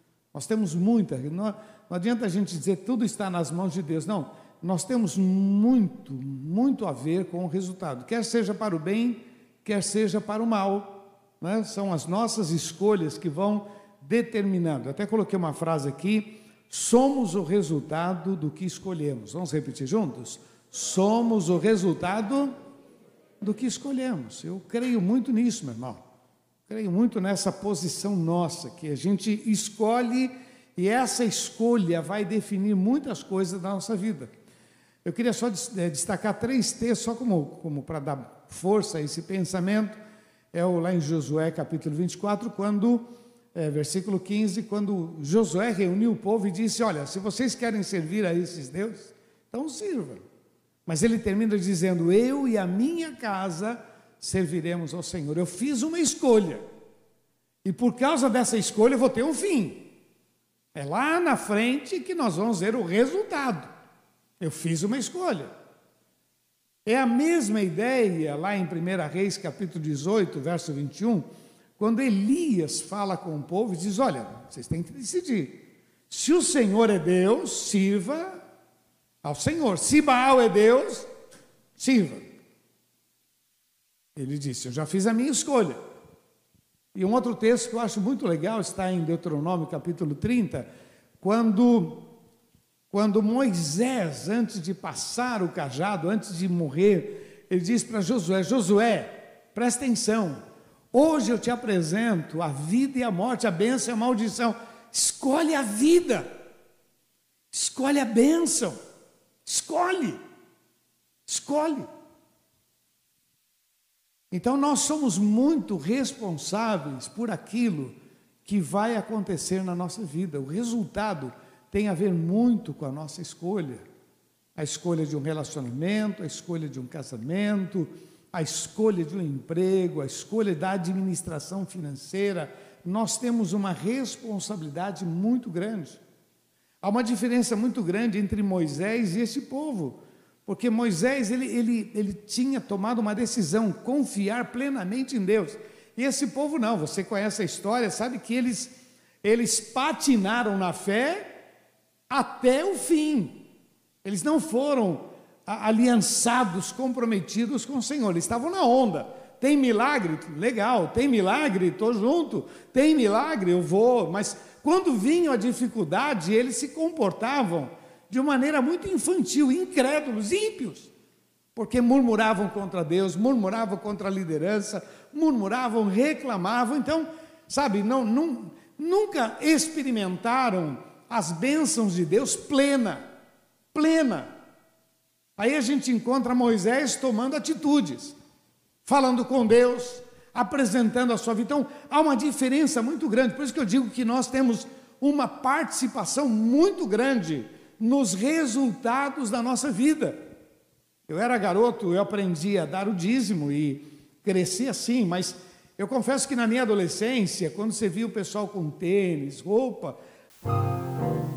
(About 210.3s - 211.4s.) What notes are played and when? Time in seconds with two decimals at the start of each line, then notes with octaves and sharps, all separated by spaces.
210.45 G#2 C3 F3 A#3 C4 D#6
210.98 E2 G2 D#3 F3 A#3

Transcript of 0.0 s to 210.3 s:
Nós temos muita, não, não adianta a gente dizer tudo está nas mãos de Deus, não. Nós temos muito, muito a ver com o resultado, quer seja para o bem, quer seja para o mal. Né? São as nossas escolhas que vão determinando. Até coloquei uma frase aqui: somos o resultado do que escolhemos. Vamos repetir juntos? somos o resultado do que escolhemos. Eu creio muito nisso, meu irmão. Creio muito nessa posição nossa, que a gente escolhe e essa escolha vai definir muitas coisas da nossa vida. Eu queria só eh, destacar três textos, só como, como para dar força a esse pensamento. É o, lá em Josué capítulo 24, quando, é, versículo 15, quando Josué reuniu o povo e disse: Olha, se vocês querem servir a esses deuses, então sirvam. Mas ele termina dizendo: Eu e a minha casa serviremos ao Senhor. Eu fiz uma escolha. E por causa dessa escolha eu vou ter um fim. É lá na frente que nós vamos ver o resultado. Eu fiz uma escolha. É a mesma ideia lá em 1 Reis, capítulo 18, verso 21, quando Elias fala com o povo e diz: Olha, vocês têm que decidir. Se o Senhor é Deus, sirva ao Senhor. Se Baal é Deus, sirva. Ele disse: Eu já fiz a minha escolha. E um outro texto que eu acho muito legal está em Deuteronômio capítulo 30, quando, quando Moisés, antes de passar o cajado, antes de morrer, ele diz para Josué: Josué, presta atenção, hoje eu te apresento a vida e a morte, a bênção e a maldição. Escolhe a vida, escolhe a bênção. Escolhe. Escolhe. Então nós somos muito responsáveis por aquilo que vai acontecer na nossa vida. O resultado tem a ver muito com a nossa escolha. A escolha de um relacionamento, a escolha de um casamento, a escolha de um emprego, a escolha da administração financeira. Nós temos uma responsabilidade muito grande. Há uma diferença muito grande entre Moisés e esse povo, porque Moisés ele, ele, ele tinha tomado uma decisão, confiar plenamente em Deus. E esse povo não, você conhece a história, sabe que eles, eles patinaram na fé até o fim. Eles não foram aliançados, comprometidos com o Senhor, eles estavam na onda. Tem milagre? Legal, tem milagre? Estou junto. Tem milagre? Eu vou, mas quando vinha a dificuldade, eles se comportavam de maneira muito infantil, incrédulos, ímpios. porque murmuravam contra Deus, murmuravam contra a liderança, murmuravam, reclamavam. Então, sabe, não, não, nunca experimentaram as bênçãos de Deus plena, plena. Aí a gente encontra Moisés tomando atitudes, falando com Deus, apresentando a sua vida. Então, há uma diferença muito grande. Por isso que eu digo que nós temos uma participação muito grande nos resultados da nossa vida. Eu era garoto, eu aprendi a dar o dízimo e cresci assim, mas eu confesso que na minha adolescência, quando você via o pessoal com tênis, roupa,